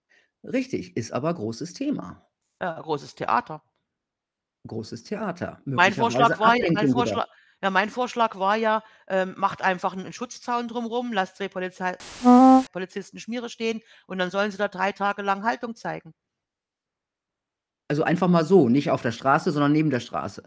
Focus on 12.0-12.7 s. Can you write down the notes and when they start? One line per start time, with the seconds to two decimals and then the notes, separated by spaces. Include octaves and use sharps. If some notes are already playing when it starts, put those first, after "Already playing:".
12.23 B3
12.39 C4